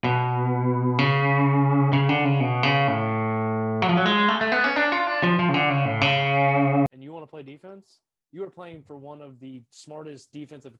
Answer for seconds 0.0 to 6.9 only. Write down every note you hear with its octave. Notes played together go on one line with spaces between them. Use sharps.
B2
C#3
C#3
D3
C#3
B2
C#3
A2
F#3
F3
F#3
G#3
A3
A3
B3
C#4
D4
F4
D4
F3
F3
C#3
D3
C#3
A2
C#3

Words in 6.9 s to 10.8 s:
and you want to play defense you are playing for one of the smartest defensive